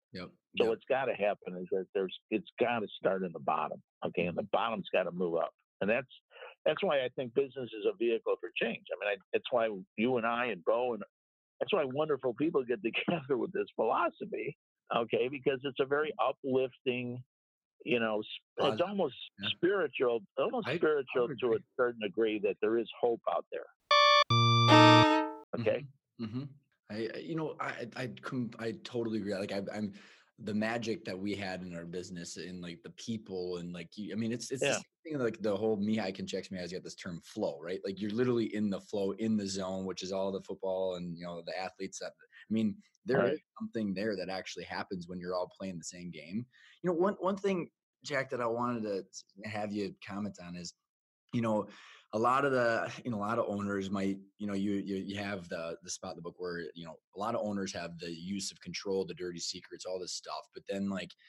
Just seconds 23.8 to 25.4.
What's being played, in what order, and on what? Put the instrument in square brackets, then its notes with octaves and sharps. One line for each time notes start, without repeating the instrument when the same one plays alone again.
[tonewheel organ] D5 C#6 D6
A#2 D6
[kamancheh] D#4 A4